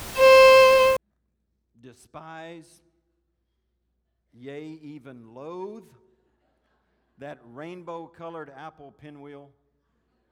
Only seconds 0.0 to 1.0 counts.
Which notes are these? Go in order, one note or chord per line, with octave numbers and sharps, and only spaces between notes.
C5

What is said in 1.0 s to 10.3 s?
despise, yea, even loathe that rainbow colored Apple pinwheel?